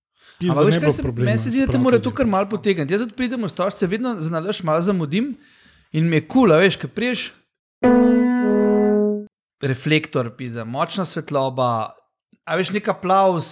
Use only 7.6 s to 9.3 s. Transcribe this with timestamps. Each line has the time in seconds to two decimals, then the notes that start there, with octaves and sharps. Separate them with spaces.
7.84 A3 B3
8.41 G#3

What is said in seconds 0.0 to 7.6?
Ampak veš, ne kaj bilo se meni se zdi, da te mora to kar malo potegniti. Jaz tudi pridem v stožce, vedno znalaš malo zamudim in mi je kul, cool, veš, kaj priješ,